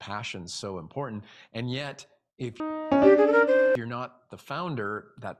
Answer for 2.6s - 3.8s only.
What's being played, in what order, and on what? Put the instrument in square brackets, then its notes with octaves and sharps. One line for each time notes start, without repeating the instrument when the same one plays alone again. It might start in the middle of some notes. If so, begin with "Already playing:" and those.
Already playing: [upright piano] D#4
C#4
[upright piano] D4 [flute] G4
[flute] G#4
A4
A#4
C5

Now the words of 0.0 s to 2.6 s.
passion so important. And yet if